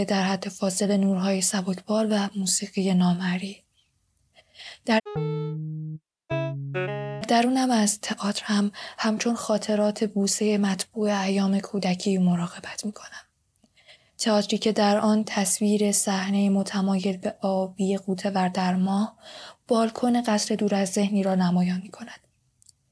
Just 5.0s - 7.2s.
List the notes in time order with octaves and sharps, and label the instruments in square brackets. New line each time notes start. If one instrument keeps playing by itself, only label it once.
[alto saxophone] G#4
[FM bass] D#3 [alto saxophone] A4
[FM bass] C#3 [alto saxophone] E4
[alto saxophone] F#3
G#3